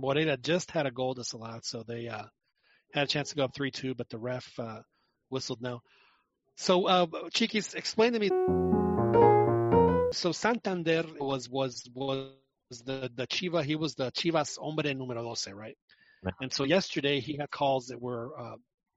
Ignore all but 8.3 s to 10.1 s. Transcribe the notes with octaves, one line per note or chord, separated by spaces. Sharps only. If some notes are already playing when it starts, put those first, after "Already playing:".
Already playing: F#4
F2
G#3
A#2
A#4
A#2 G#4
A#2
F2 A#4
B4